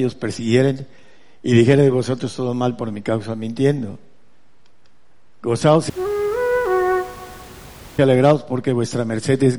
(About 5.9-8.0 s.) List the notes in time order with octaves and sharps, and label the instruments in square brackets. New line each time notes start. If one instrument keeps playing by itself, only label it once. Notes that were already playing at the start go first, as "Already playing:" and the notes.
[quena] F#4
G#4
B4
F#4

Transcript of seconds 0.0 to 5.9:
y os persiguieren y dijeren de vosotros todo mal por mi causa mintiendo. Gozaos